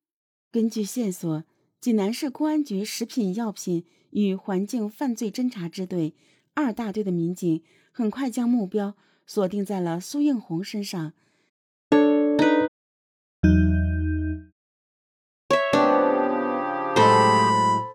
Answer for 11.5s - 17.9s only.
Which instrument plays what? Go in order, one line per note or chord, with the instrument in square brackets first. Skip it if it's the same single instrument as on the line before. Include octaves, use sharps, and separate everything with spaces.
[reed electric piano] D4 A4 D5 [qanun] C#5
[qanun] D#4 B4
[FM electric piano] E2 F#3 D#4 G6
[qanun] C#5 E5
[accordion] C#3 F3 G4 [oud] B3 C4 [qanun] D4
[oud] A2 F#3 G#3 [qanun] A4 C5 [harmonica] B5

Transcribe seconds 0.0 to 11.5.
根据线索，济南市公安局食品药品与环境犯罪侦查支队二大队的民警很快将目标锁定在了苏应红身上。